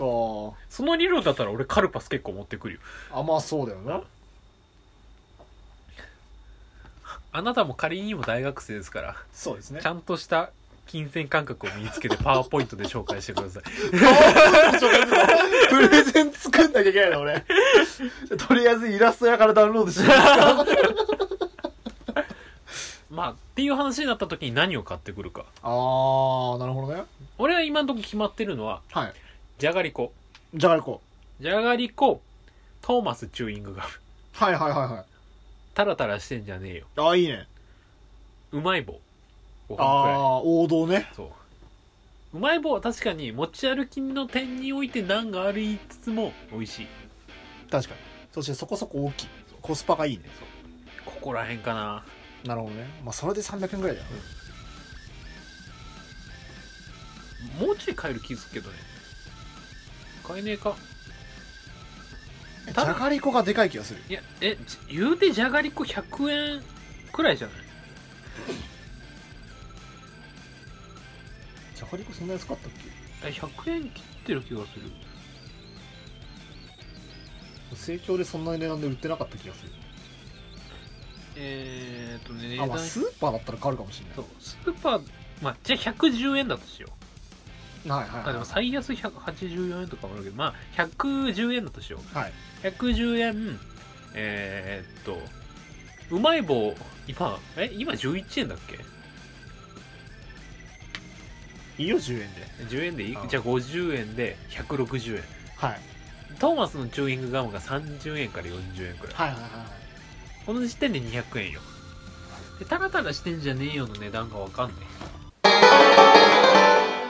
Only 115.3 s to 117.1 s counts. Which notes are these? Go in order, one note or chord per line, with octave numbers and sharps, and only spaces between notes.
G#3 G#4 A#4
A4 B4
C#4 G#4
G4 A4
A#4
C#4 G4 A4
G#4 A#4
G#3
B4
C5
G3
A4 B4
B3